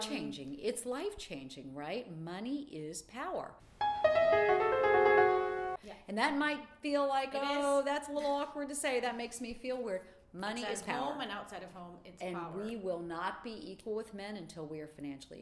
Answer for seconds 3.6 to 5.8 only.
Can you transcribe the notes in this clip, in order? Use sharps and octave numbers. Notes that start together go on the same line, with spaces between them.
G#5
D#5
E5
G#4
F#4
A4
C5
G#4
F#4
G#4
F#4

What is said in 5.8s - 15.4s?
Yeah. And that might feel like, it oh, is. that's a little awkward to say. That makes me feel weird. Money inside is power. Home and outside of home, it's and power. we will not be equal with men until we are financially